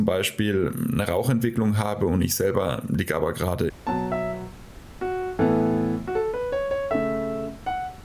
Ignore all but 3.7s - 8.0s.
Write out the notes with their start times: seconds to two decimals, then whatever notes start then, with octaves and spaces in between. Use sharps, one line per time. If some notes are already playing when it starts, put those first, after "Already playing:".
3.87 B2 F#3 B3 A5
4.12 E5
5.01 F#4
5.39 A2 E3 B3 A4
6.07 F#4
6.15 A4
6.34 B4
6.52 C#5
6.71 C#5
6.91 C#3 A3 E5
7.66 F#5